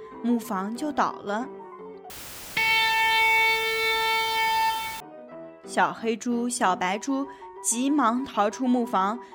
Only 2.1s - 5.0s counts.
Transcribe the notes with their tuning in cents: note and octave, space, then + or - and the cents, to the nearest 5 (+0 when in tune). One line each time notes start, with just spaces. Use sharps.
A4 +25